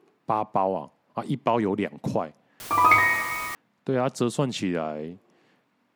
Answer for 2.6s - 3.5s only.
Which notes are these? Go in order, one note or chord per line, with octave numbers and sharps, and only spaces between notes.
D6
B5
D#6
C#7
A#6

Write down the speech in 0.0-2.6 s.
八包啊啊，一包有两块，